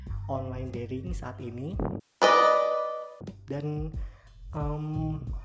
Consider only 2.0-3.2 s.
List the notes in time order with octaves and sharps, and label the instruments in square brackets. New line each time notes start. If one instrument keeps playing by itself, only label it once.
[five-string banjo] B4 D5 D#5